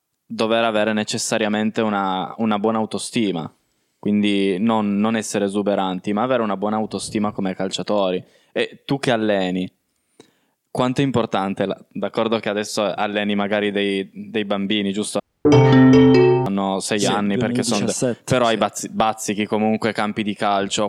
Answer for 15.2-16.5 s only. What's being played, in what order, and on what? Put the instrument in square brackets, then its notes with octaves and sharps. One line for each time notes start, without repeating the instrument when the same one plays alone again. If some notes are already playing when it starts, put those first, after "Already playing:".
[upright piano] D3
[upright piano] C3 [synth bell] A4
[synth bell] C4
A4
F#4